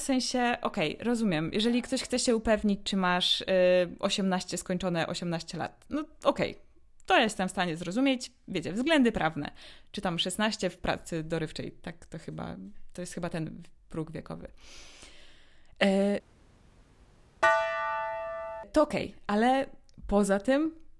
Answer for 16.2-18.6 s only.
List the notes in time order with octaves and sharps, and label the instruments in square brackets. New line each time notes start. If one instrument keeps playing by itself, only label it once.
[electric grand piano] E5 A5 D6 F#6 A#6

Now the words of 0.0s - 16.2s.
W sensie, okej, okay, rozumiem, jeżeli ktoś chce się upewnić, czy masz y, 18, skończone 18 lat, no okej, okay, to jestem w stanie zrozumieć, wiecie, względy prawne. Czy tam 16 w pracy dorywczej, tak to chyba, to jest chyba ten próg wiekowy. E,